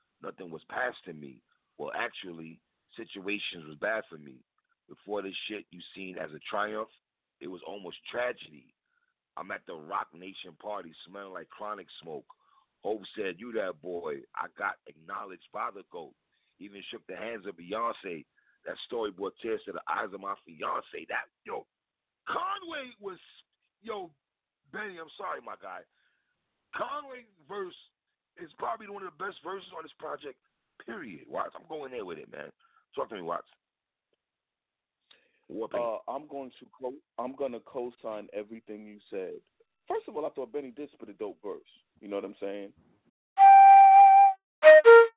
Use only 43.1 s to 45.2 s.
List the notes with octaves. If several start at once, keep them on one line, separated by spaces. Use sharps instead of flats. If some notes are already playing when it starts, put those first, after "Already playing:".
G5
D#5
A#4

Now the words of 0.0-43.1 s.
Nothing was passed to me. Well, actually, situations was bad for me. Before this shit you seen as a triumph, it was almost tragedy. I'm at the Roc Nation party smelling like chronic smoke. Hov said, You that boy. I got acknowledged by the GOAT. Even shook the hands of Beyonce. That story brought tears to the eyes of my fiance. That, yo, Conway was, yo, Benny, I'm sorry, my guy. Conway verse is probably one of the best verses on this project, period. Watts, I'm going there with it, man. Talk to me, Watts. Uh, I'm going to co- I'm going to co-sign everything you said. First of all, I thought Benny did spit a dope verse. You know what I'm saying?